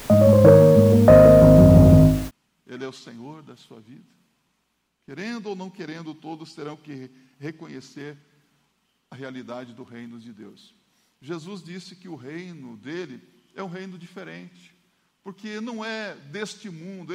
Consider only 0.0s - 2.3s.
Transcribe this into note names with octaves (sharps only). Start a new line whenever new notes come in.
G#2 D#5
C#5
G#2
C5
D#3 A#4 C#5
A#3
G#2
A#3
G#1 C5 D#5
A#3
G#1
F#2
G#1
G#1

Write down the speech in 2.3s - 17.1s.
Ele é o Senhor da sua vida. Querendo ou não querendo, todos terão que reconhecer a realidade do reino de Deus. Jesus disse que o reino dele é um reino diferente, porque não é deste mundo.